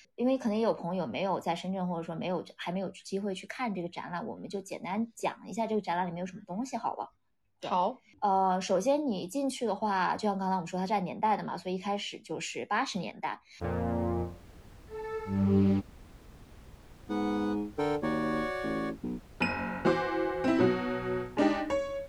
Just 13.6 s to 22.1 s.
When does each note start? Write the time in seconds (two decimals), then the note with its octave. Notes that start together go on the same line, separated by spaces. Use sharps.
13.61 F2 A#2
14.86 A4
15.24 G2 G3
17.09 G#2 B3 F#5
17.78 D3 A4 A#4 G5
18.03 D#2 F#4 C#5 D5
18.63 A1
19.03 B1
19.40 F#1 D#7
19.85 E3 F#4 C5 D6
20.44 C4 E4
20.59 B2 F#3 F#4
21.37 G#3 D4 D#4 G4
21.70 C#5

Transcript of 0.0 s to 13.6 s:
因为可能有朋友没有在深圳，或者说没有还没有机会去看这个展览，我们就简单讲一下这个展览里面有什么东西好了。好，呃，首先你进去的话，就像刚才我们说，它占年代的嘛，所以一开始就是八十年代。